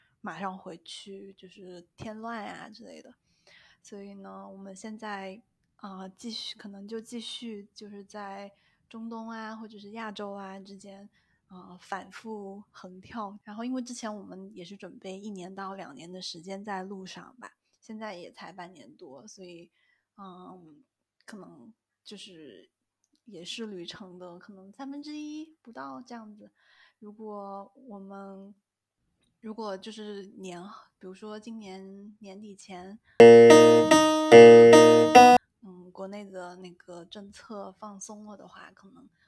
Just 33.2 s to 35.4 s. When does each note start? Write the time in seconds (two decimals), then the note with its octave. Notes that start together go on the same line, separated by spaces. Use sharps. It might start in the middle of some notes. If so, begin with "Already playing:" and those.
Already playing: A#2
33.50 D#4
33.91 D#4
34.32 A#2
34.73 D#4
35.15 B3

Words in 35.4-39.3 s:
嗯，国内的那个政策放松了的话，可能